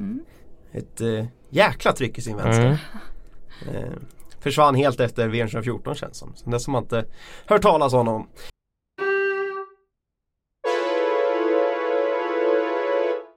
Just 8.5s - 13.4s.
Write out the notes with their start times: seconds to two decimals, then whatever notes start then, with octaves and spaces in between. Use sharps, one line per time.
8.98 G4
10.64 E4 F4 G#4 A4 B4 C#5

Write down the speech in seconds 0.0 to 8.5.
Mm. Ett äh, jäkla tryck i sin vänster. Mm. Eh, försvann helt efter VM 2014 känns som. Sen dess har man inte hört talas om honom.